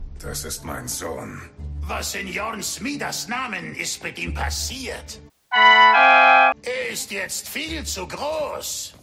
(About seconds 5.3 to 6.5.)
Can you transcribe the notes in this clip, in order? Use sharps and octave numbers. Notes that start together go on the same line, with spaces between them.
A3 F#5 A5 B5
C4 E5 F5 G5 G#5 D6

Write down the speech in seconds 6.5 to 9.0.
Er ist jetzt viel zu groß.